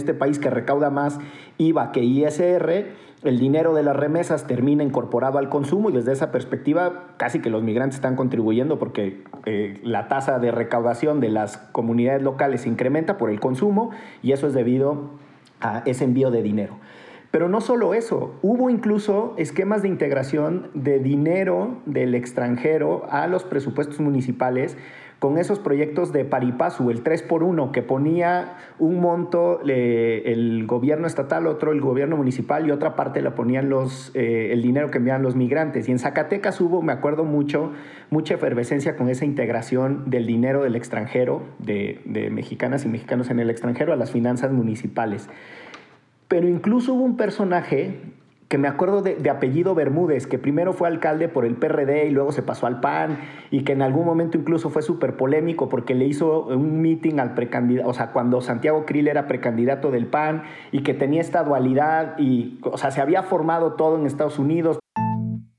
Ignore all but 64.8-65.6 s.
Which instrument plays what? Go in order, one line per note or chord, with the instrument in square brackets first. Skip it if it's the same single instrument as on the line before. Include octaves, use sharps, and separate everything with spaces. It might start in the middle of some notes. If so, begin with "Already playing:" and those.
[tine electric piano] A#2 F3 A3 A5